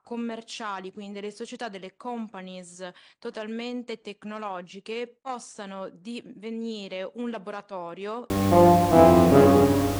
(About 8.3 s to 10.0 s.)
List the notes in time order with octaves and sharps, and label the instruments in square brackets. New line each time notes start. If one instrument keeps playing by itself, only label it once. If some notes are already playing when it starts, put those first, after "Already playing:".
Already playing: [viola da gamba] G2
[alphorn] F3
[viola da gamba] F2 [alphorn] E3
[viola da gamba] G2 [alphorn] C#3